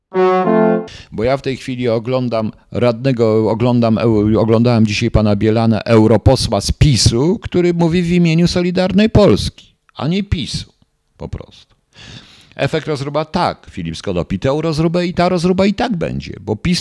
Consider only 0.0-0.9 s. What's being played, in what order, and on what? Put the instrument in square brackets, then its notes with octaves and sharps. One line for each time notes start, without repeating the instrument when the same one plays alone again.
[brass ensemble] F#3
F3 A3 C4 F4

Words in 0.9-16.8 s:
Bo ja w tej chwili oglądam radnego, oglądam, oglądałem dzisiaj pana Bielana, europosła z PiSu, który mówi w imieniu Solidarnej Polski, a nie PiSu po prostu. Efekt rozruba tak, Filip Skodopi tę rozrubę i ta rozruba i tak będzie, bo PiS